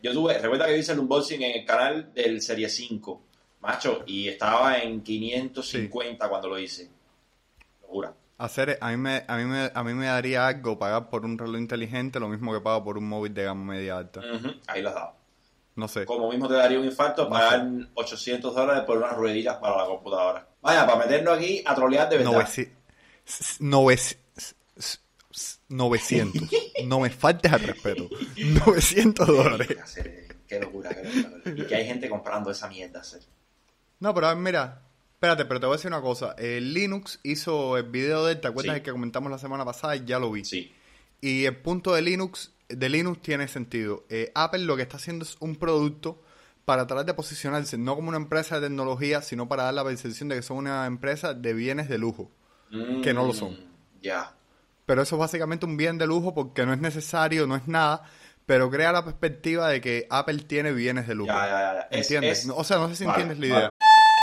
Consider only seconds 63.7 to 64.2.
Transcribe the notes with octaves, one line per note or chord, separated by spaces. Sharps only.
A5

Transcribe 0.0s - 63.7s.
Yo tuve, recuerda que hice el unboxing en el canal del Serie 5, macho, y estaba en 550 cuando lo hice. Locura. Hacer, a mí, me, a, mí me, a mí me daría algo pagar por un reloj inteligente lo mismo que pago por un móvil de gama media alta. Ahí lo has dado. No sé. Como mismo te daría un infarto pagar 800 dólares por unas rueditas para la computadora. Vaya, para meternos aquí a trolear de verdad. Noveci- s- noveci- s- s- s- 900. No me faltes al respeto. 900 dólares. Qué locura, qué locura. Y que hay gente comprando esa mierda. No, pero a ver, mira. Espérate, pero te voy a decir una cosa. El Linux hizo el video de él, ¿te acuerdas Sí. el que comentamos la semana pasada? Ya lo vi. Sí. Y el punto de Linux, de Linux tiene sentido. Eh, Apple lo que está haciendo es un producto para tratar de posicionarse no como una empresa de tecnología, sino para dar la percepción de que son una empresa de bienes de lujo. Que no lo son. Mm, Ya. Pero eso es básicamente un bien de lujo porque no es necesario, no es nada, pero crea la perspectiva de que Apple tiene bienes de lujo. Ya, ya, ya. Es- ¿Entiendes? es- o sea, no sé si Vale, entiendes la vale.